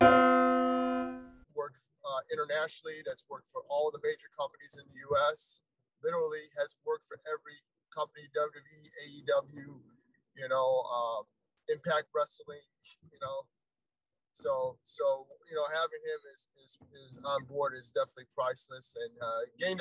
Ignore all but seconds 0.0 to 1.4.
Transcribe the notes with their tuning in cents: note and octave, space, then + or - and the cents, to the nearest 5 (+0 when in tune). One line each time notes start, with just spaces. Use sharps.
C4 -45 F4 -10